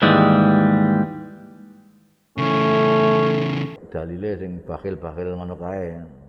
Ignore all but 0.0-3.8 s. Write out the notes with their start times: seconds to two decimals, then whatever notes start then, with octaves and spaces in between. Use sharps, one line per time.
0.02 D#2 G#2 E3 G3 G#3
2.38 C#3 E3 A3 C#4